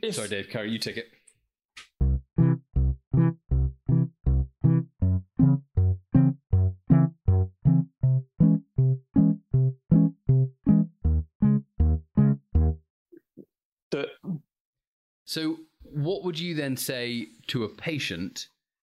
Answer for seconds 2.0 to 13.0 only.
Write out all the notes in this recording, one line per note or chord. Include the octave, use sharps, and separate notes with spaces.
C2
C3 E3
C2
C3 E3
C2
C3 E3
C2
C3 E3
F#2
C#3 E3 C4
F#2
C#3 E3 C4
F#2
C#3 E3 C4
F#2
C#3 E3 C4
C3
E3 G#3 C#4
C3
E3 G#3 C#4
C3
E3 G#3 C#4
C3
E3 G#3 C#4
D#2
C#3 G#3
D#2
C#3 G#3
D#2